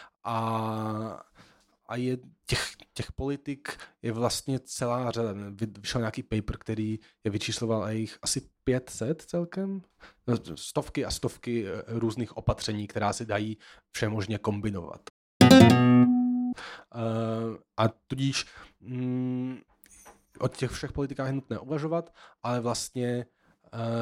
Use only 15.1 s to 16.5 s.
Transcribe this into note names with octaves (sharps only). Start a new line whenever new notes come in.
B2
C4
A#2
B2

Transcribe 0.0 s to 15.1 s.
A, a je těch, těch politik je vlastně celá řada. Vyšel nějaký paper, který je vyčísloval a jich asi 500 celkem. No, stovky a stovky eh, různých opatření, která se dají všemožně kombinovat.